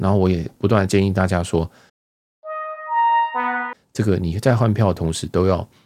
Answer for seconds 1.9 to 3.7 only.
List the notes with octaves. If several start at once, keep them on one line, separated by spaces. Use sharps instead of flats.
D#5
A#5
B3